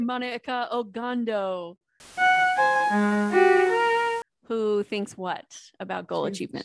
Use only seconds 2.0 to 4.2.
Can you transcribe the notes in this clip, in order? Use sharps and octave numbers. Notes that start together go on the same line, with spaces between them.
F#5
C5 G#5
G#3
F#4 G4
A#4